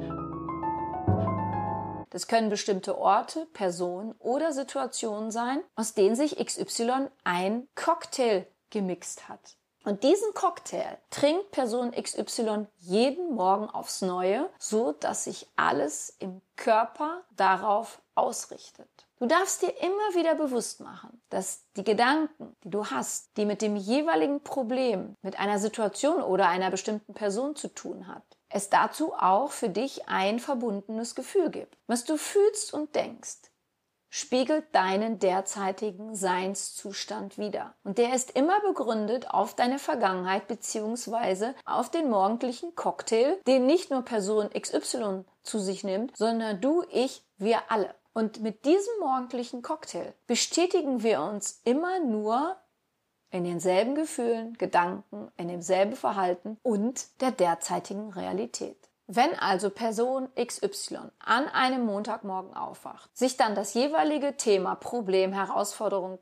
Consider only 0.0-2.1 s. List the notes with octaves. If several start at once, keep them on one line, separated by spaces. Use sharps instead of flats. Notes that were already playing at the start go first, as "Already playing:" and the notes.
Already playing: D#2 C#3 E3
E6
D#6
C#6
C6
A5
A5
F#5
G#1 G#2 F#3 F#5
E5
C6
A5
G#5
A5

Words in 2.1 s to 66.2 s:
Das können bestimmte Orte, Personen oder Situationen sein, aus denen sich XY ein Cocktail gemixt hat. Und diesen Cocktail trinkt Person XY jeden Morgen aufs Neue, so dass sich alles im Körper darauf ausrichtet. Du darfst dir immer wieder bewusst machen, dass die Gedanken, die du hast, die mit dem jeweiligen Problem, mit einer Situation oder einer bestimmten Person zu tun hat, es dazu auch für dich ein verbundenes Gefühl gibt. Was du fühlst und denkst, spiegelt deinen derzeitigen Seinszustand wider. Und der ist immer begründet auf deine Vergangenheit beziehungsweise auf den morgendlichen Cocktail, den nicht nur Person XY zu sich nimmt, sondern du, ich, wir alle. Und mit diesem morgendlichen Cocktail bestätigen wir uns immer nur in denselben Gefühlen, Gedanken, in demselben Verhalten und der derzeitigen Realität. Wenn also Person XY an einem Montagmorgen aufwacht, sich dann das jeweilige Thema, Problem, Herausforderung